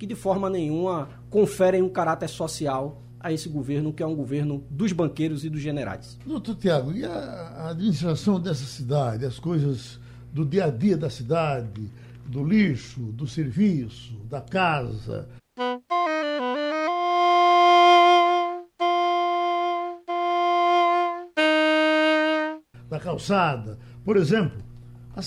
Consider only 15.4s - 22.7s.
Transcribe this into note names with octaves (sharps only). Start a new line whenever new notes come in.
B3
F4
D#4
D4
B3
D4
D#4
F4
F4
F4
D#4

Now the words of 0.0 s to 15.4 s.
de forma nenhuma conferem um caráter social a esse governo, que é um governo dos banqueiros e dos generais. Doutor Tiago, e a administração dessa cidade, as coisas do dia a dia da cidade, do lixo, do serviço, da casa,